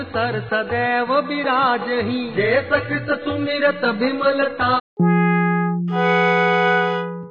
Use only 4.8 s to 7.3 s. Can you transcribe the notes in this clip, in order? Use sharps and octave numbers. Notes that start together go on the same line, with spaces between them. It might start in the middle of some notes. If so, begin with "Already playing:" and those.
F3 G#4
G#4 B4 F#5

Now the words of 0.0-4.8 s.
सर सदैव विराज ही जय सकृत सुमिरत विमलता